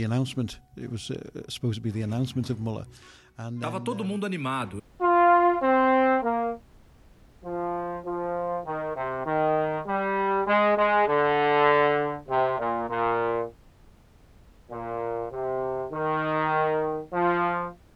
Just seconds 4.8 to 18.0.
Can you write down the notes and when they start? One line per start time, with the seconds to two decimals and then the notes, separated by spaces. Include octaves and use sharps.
5.02 F4
5.63 C4
6.23 A#3
7.45 F3
8.05 F3
8.66 D#3
8.96 C3
9.26 D#3
9.87 G3
10.47 G#3
10.78 G#3
11.08 D3
12.29 C3
12.59 A#2
12.89 A#2
14.71 A#2
15.32 C3
15.92 D#3
17.14 F3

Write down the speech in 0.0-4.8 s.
announcement. It was uh, supposed to be the announcement of Muller. Tava todo mundo animado.